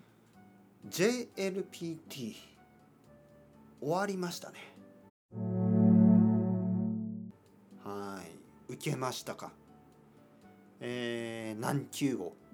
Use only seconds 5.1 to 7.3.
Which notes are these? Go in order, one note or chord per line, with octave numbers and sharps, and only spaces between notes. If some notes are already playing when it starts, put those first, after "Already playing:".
A2 F#3 A3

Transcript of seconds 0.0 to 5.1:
？JLPT 終わりましたね。